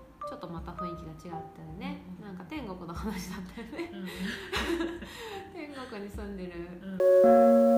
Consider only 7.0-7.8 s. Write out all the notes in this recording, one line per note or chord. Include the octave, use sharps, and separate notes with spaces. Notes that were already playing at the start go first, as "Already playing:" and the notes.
Already playing: F#4 C#5
A#3